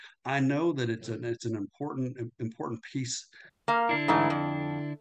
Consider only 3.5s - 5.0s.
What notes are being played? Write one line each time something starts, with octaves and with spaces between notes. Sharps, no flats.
A#3 F5
D3 D4 E4
G#2 E3 A3
F2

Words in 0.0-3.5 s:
I know that it's an it's an important important piece